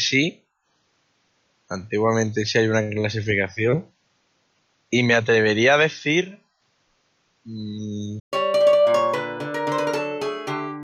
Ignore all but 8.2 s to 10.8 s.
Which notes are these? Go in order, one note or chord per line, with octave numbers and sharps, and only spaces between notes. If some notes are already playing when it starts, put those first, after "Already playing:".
G3 C#5
D5
G3
C#5
D5
A#2
C#5
D3 B4
D3
A#4
D3 C5
B4
A#4
F#3 A4
A3 G#4
D3 G4